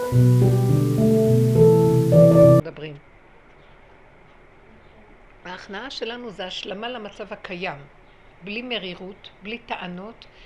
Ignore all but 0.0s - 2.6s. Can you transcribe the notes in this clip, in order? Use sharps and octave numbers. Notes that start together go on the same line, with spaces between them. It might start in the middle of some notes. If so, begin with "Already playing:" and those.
Already playing: B4
B2
G3 G4
D3
A3
B2
E3 A4
C3
E3 D5
D5
C3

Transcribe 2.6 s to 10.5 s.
מדברים. ההכנעה שלנו זה השלמה למצב הקיים. בלי מרירות, בלי טענות,